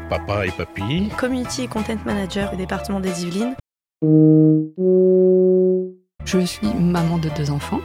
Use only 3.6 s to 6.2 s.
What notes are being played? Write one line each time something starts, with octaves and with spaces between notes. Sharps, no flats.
D#3
F#3